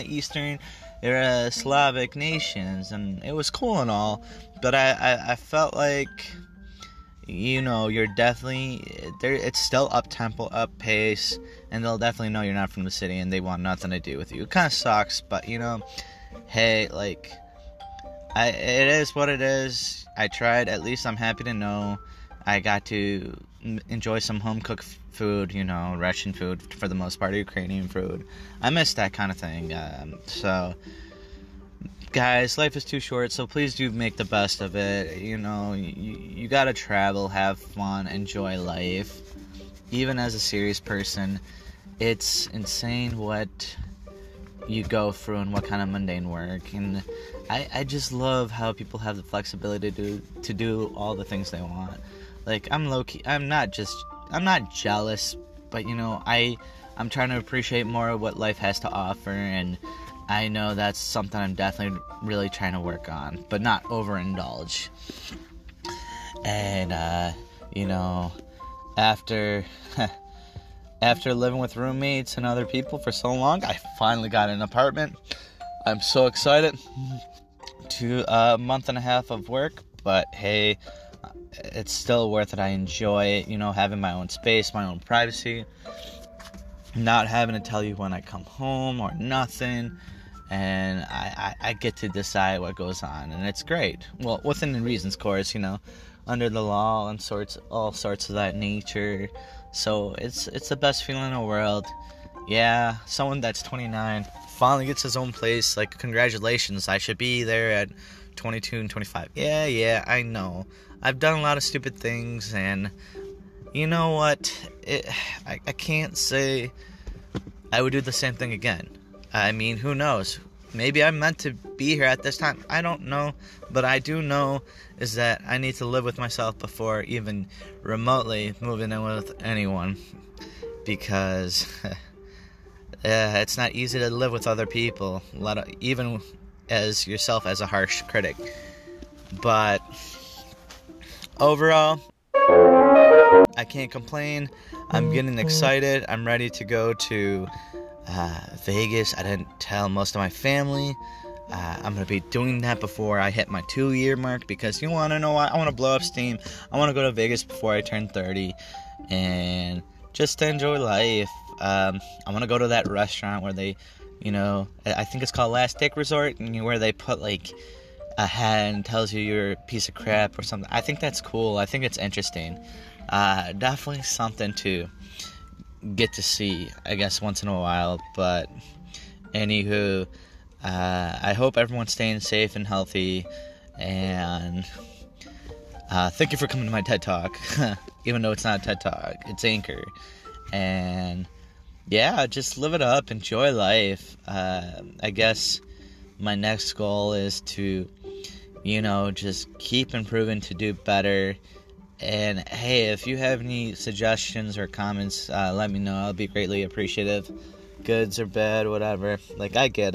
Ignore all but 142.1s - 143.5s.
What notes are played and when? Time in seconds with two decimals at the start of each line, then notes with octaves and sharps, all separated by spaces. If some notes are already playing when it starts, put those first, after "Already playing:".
142.34 C#5
142.48 F2
142.64 C4
142.79 C#4
142.95 D#5
143.11 A#4
143.31 F#2